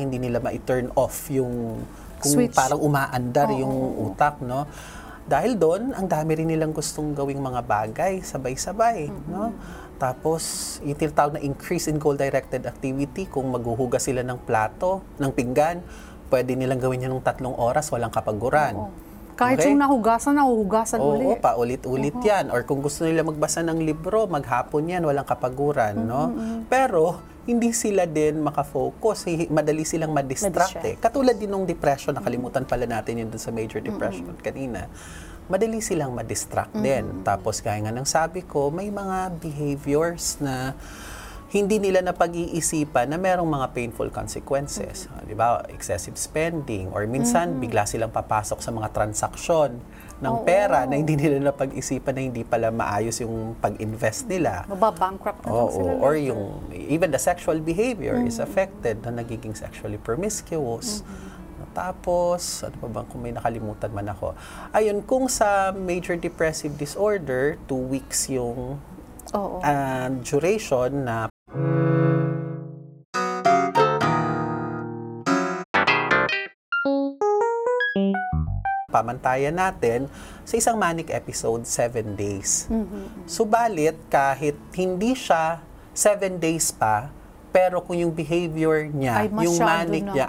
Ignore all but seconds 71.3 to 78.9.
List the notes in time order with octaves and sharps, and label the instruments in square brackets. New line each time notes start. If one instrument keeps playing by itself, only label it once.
[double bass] C#3 E3
[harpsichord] F#3 B3 F#4
[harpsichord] C#3 F#3 [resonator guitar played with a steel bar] G4 F5
[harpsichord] D2 [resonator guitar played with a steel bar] A4 C5 A#5
[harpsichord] E2 G#3 [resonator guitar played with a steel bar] A#2 D#3
[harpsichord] F3 F#3 E4 [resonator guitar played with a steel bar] C#4
[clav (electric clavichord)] G2 E3 G3 B3 C#4 D4
B2 D#3 G4 G#4 C5 E5
C2 F3 A3 D4
G4 D#5
[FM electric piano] F6
C#4
G#4
A#4
B4
G#6
G3
F#5
D#2
G1
G5